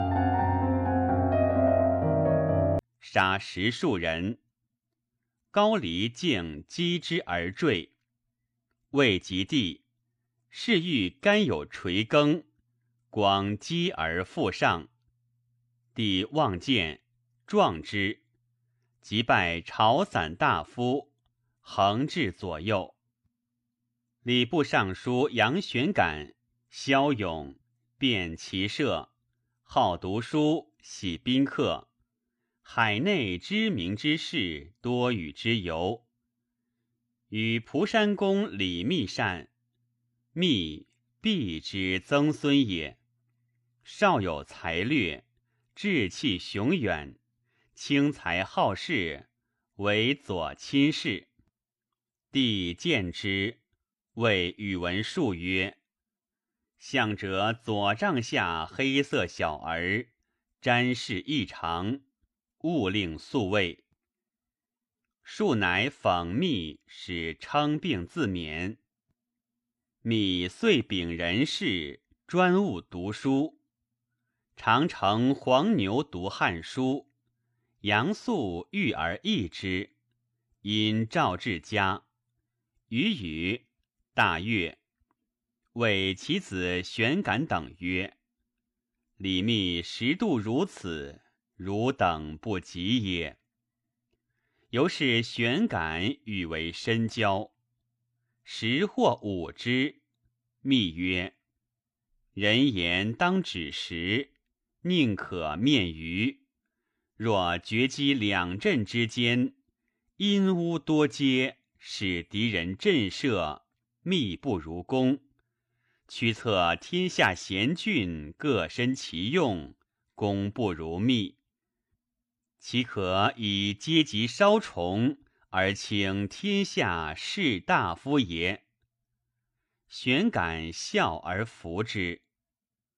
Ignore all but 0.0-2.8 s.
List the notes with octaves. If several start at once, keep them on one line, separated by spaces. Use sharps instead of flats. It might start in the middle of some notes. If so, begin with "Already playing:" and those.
Already playing: F#2 F5 G5
A5
C4 F#5 G#5
A#5
F#2 G5 A5
C4
C4 F#5 G#5
F#2 F5 G5
E5
C4 D#5 F5
D5 E5
C4
D#5 F5
C4
D#5 F5
D#3 D5 E5
D#3 C#5 D#5
F#2 D5 E5